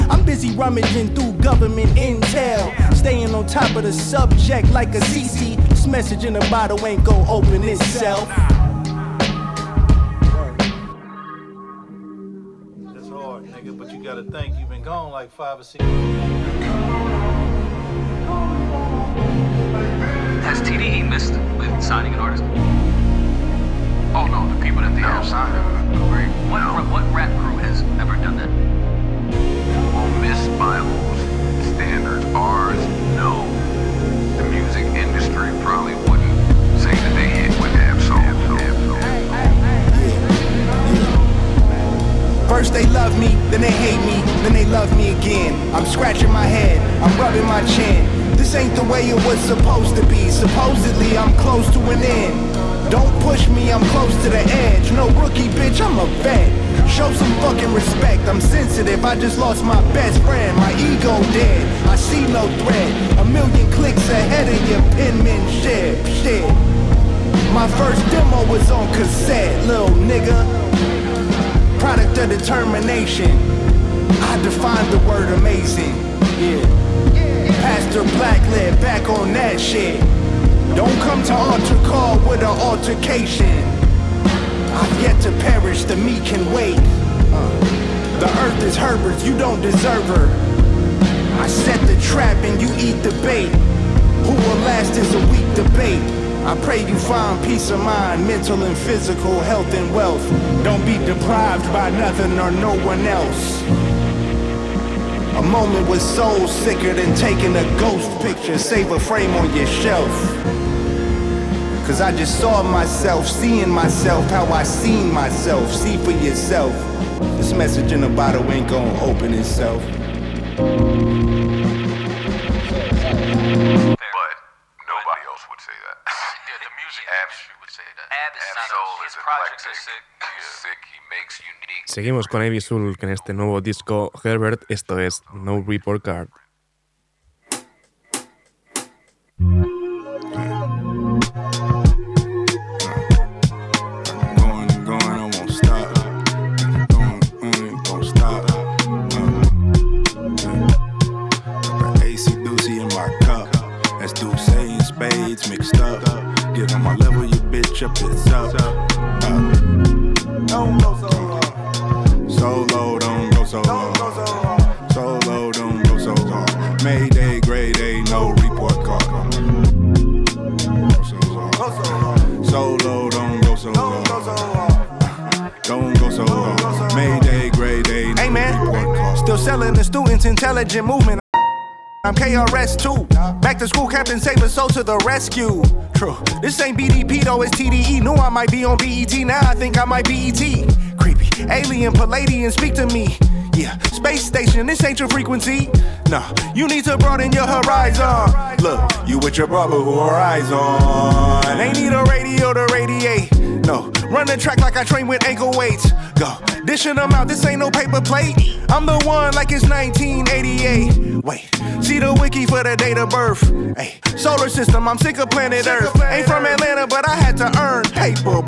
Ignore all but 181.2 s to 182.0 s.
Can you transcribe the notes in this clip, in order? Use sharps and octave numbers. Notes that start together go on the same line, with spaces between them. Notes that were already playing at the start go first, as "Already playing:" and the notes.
A#5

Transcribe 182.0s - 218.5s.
I'm KRS too. Back to school, Captain Saber, soul to the rescue. True. This ain't BDP though, it's TDE. Knew I might be on BET, now I think I might be ET. Creepy, alien, Palladian, speak to me. Yeah, space station, this ain't your frequency. Nah, you need to broaden your horizon. Look, you with your brother who are eyes on. Ain't need a radio to radiate. No, run the track like I train with ankle weights. Go, dishing them out, this ain't no paper plate. I'm the one like it's 1988. Wait, see the wiki for the date of birth. Hey, solar system, I'm sick of planet Earth. Ain't from Atlanta, but I had to earn paper.